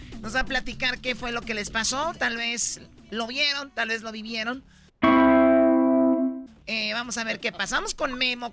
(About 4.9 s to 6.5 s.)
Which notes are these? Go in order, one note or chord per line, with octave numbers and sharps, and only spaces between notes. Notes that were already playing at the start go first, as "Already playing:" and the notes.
C4 E4 C#6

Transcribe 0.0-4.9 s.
nos va a platicar qué fue lo que les pasó. Tal vez lo vieron, tal vez lo vivieron.